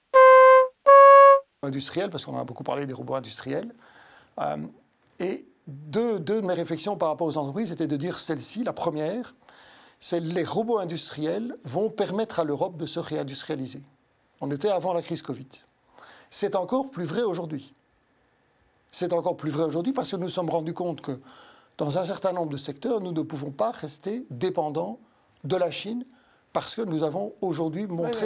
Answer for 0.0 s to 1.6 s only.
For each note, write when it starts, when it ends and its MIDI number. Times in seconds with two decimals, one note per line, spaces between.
0.15 0.63 72
0.88 1.34 73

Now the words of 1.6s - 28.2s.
industriels, parce qu'on a beaucoup parlé des robots industriels. Euh, et deux, deux, de mes réflexions par rapport aux entreprises étaient de dire celle-ci, la première, c'est les robots industriels vont permettre à l'Europe de se réindustrialiser. On était avant la crise Covid. C'est encore plus vrai aujourd'hui. C'est encore plus vrai aujourd'hui parce que nous nous sommes rendus compte que dans un certain nombre de secteurs, nous ne pouvons pas rester dépendants de la Chine parce que nous avons aujourd'hui montré